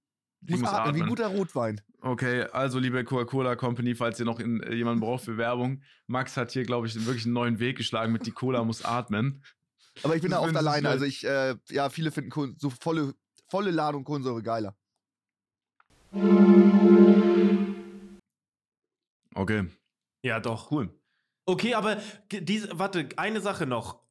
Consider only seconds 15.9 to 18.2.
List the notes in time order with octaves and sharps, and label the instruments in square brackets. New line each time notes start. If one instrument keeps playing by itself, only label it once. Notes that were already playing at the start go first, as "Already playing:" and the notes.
[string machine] G3 G#3 F4 A4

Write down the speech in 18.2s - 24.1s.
Okay, Ja, doch. cool. Okay, aber diese, warte, eine Sache noch.